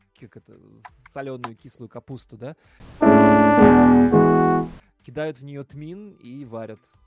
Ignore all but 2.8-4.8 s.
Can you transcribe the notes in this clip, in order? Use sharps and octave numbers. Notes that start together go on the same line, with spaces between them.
A2 G#3 C#4 D4 E4
E2 B2 G#3 B3
E3 G#3 B3 F#4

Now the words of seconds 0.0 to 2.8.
как это, соленую кислую капусту, да,